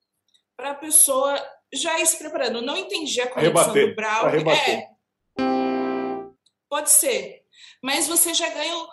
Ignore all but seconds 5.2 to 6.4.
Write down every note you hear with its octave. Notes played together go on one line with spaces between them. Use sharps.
A#1 C4 E4 G4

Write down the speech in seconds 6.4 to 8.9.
pode ser. Mas você já ganha